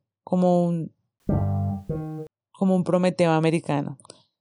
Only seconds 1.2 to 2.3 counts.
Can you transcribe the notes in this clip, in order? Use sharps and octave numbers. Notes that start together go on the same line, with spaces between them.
G2 D3 G3
D#3